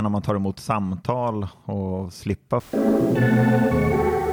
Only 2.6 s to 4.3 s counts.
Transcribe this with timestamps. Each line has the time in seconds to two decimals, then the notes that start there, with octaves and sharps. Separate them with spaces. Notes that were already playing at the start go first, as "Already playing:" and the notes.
2.73 G#3 A3 B3 C#4 E4 G4
3.00 C3 F3
3.15 B2 A3 C4 F#5 A5
3.71 D#2 G#3 C#6
3.92 F#4 G4 A4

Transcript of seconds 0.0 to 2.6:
när man tar emot samtal och slippa